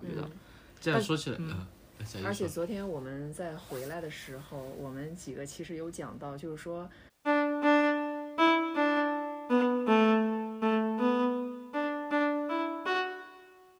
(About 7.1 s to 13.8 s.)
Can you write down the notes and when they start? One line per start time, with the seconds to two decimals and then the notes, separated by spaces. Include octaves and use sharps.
7.26 D4
7.63 D4
8.38 E4
8.76 D4
9.50 B3
9.87 A3
10.62 A3
10.99 B3
11.74 D4
12.11 D4
12.49 E4
12.86 F#4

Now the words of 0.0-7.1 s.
我觉得，这样说起来，而且昨天我们在回来的时候，我们几个其实有讲到，就是说，